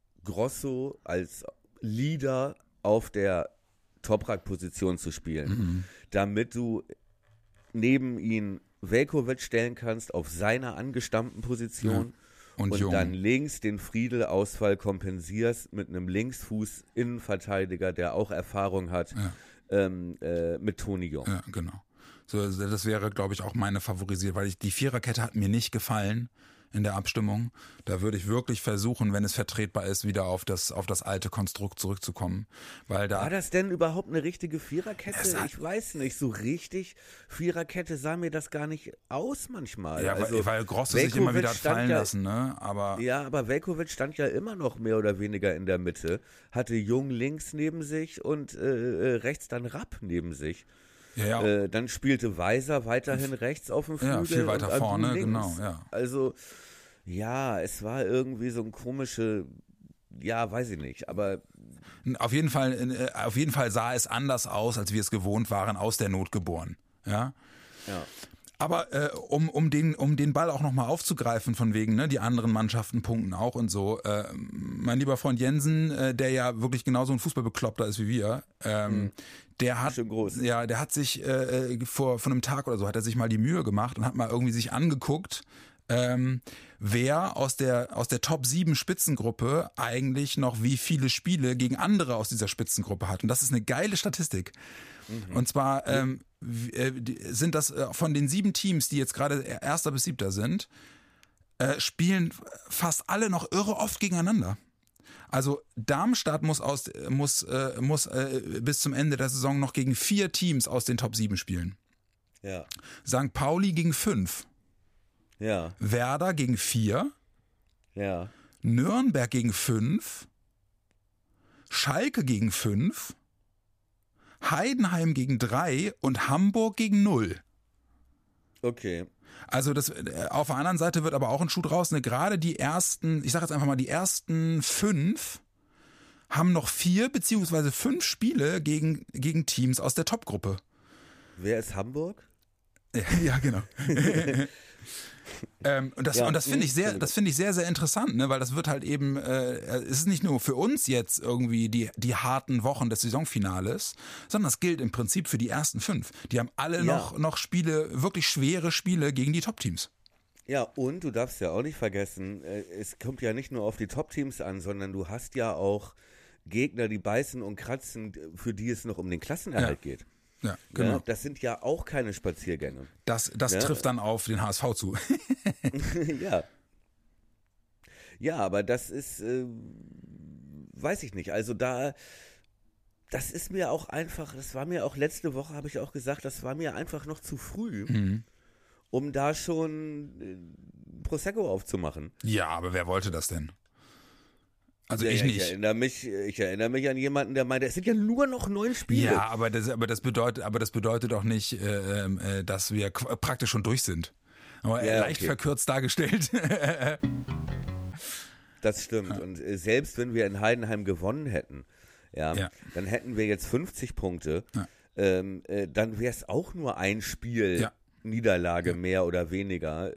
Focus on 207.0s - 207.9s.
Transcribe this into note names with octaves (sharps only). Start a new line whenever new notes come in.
D2 B2 G#3 C#4
D#2 C3
F1 E2 C3
F#2 F#3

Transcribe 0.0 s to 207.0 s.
Grosso als Leader auf der Toprak-Position zu spielen, Mhm. damit du neben ihn Velkovic stellen kannst auf seiner angestammten Position Und und, dann links den Friedel-Ausfall kompensierst mit einem Linksfuß-Innenverteidiger, der auch Erfahrung hat ähm, äh, mit Toni Jung. Ja, genau. So, also das wäre, glaube ich, auch meine favorisiert, weil ich die Viererkette hat mir nicht gefallen in der Abstimmung. Da würde ich wirklich versuchen, wenn es vertretbar ist, wieder auf das auf das alte Konstrukt zurückzukommen, weil da War das denn überhaupt eine richtige Viererkette? Ich weiß nicht, so richtig Viererkette sah mir das gar nicht aus manchmal. ja, also, weil, weil Grosse sich immer Velkovic wieder hat fallen ja, lassen, ne? Aber Ja, aber Velkovic stand ja immer noch mehr oder weniger in der Mitte, hatte Jung links neben sich und äh, äh, rechts dann Rapp neben sich. Ja, ja, Äh, dann spielte Weiser weiterhin rechts auf dem Flügel. Ja, viel weiter vorne, links. genau, ja. Also, ja, es war irgendwie so ein komische, ja, weiß ich nicht, aber auf jeden Fall äh, auf jeden Fall sah es anders aus, als wir es gewohnt waren, aus der Not geboren. Ja. ja. Aber äh, um, um, den, um den Ball auch nochmal aufzugreifen, von wegen, ne, die anderen Mannschaften punkten auch und so. Äh, mein lieber Freund Jensen, äh, der ja wirklich genauso ein Fußballbekloppter ist wie wir, ähm, der hat ja, der hat sich äh, äh, vor, vor einem Tag oder so hat er sich mal die Mühe gemacht und hat mal irgendwie sich angeguckt, ähm, wer aus der aus der Top 7 Spitzengruppe eigentlich noch wie viele Spiele gegen andere aus dieser Spitzengruppe hat. Und das ist eine geile Statistik. Und zwar ähm, äh, sind das äh, von den sieben Teams, die jetzt gerade erster bis siebter sind, äh, spielen fast alle noch irre oft gegeneinander. Also Darmstadt muss aus muss äh, muss äh, bis zum Ende der Saison noch gegen vier Teams aus den Top 7 spielen. Ja, St. Pauli gegen fünf, ja, Werder gegen vier, ja. Nürnberg gegen fünf, Schalke gegen fünf, Heidenheim gegen drei und Hamburg gegen null. Okay. Also das äh, auf der anderen Seite wird aber auch ein Schuh draus. Ne? Gerade die ersten, ich sage jetzt einfach mal die ersten fünf haben noch vier beziehungsweise fünf Spiele gegen gegen Teams aus der Topgruppe. Wer ist Hamburg? Ja, genau. ähm, und das, Ja, und das finde ich sehr, das finde ich sehr, sehr interessant, ne? weil das wird halt eben, äh, es ist nicht nur für uns jetzt irgendwie die, die harten Wochen des Saisonfinales, sondern das gilt im Prinzip für die ersten fünf. Die haben alle Ja. noch, noch Spiele, wirklich schwere Spiele gegen die Top-Teams. Ja, und du darfst ja auch nicht vergessen, äh, es kommt ja nicht nur auf die Top-Teams an, sondern du hast ja auch Gegner, die beißen und kratzen, für die es noch um den Klassenerhalt Ja. geht. Ja, genau. Ja, das sind ja auch keine Spaziergänge. Das, das Ja. trifft dann auf den HSV zu. ja. Ja, aber das ist, äh, weiß ich nicht. Also da, das ist mir auch einfach, das war mir auch letzte Woche, habe ich auch gesagt, das war mir einfach noch zu früh, Mhm. um da schon äh, Prosecco aufzumachen. ja, aber wer wollte das denn? Also Ja, ich ja, nicht. Ich erinnere mich, ich erinnere mich an jemanden, der meinte, es sind ja nur noch neun Spiele. Ja, aber das, aber das bedeutet, aber das bedeutet auch nicht, äh, ähm, äh, dass wir praktisch schon durch sind. Aber Ja, leicht okay. verkürzt dargestellt.